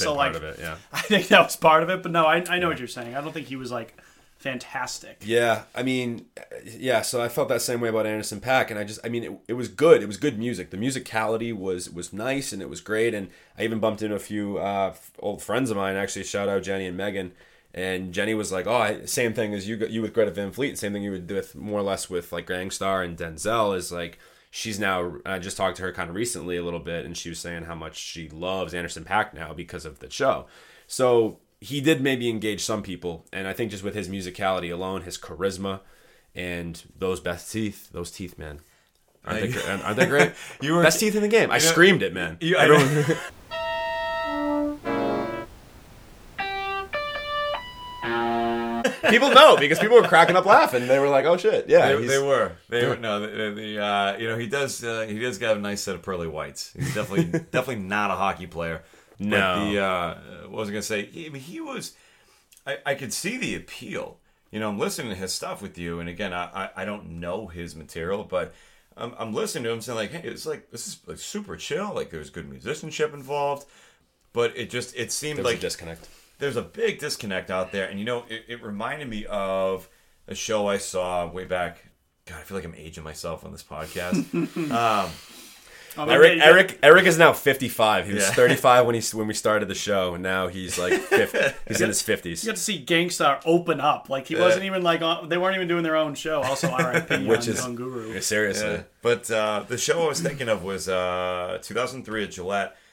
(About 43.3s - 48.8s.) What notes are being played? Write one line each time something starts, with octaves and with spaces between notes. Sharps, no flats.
E5 A#5
D4
A#2 C#3 G#3 A#3 C#4 E4
G4
D5
D5
B5
A#2